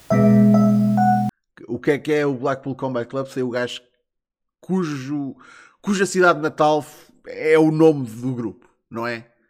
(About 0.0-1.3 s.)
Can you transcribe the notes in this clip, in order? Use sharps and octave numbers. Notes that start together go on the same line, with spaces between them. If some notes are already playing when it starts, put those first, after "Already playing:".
B2 G#3 B3 E5
E5
F#5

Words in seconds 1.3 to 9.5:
O que é que é o Blackpool Combat Club? Sem o gajo cujo, cuja cidade natal é o nome do grupo, não é?